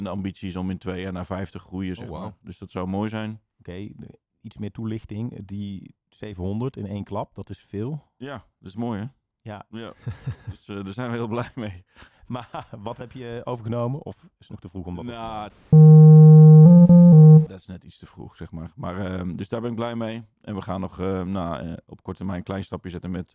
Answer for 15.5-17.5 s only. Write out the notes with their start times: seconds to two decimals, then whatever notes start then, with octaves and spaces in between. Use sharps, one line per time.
15.73 D#3
16.66 F3
16.89 F3
17.12 D#3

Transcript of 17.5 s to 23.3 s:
dat is net iets te vroeg, zeg maar. maar ehm, dus daar ben ik blij mee. En we gaan nog eh, nou, eh, op korte termijn een klein stapje zetten met,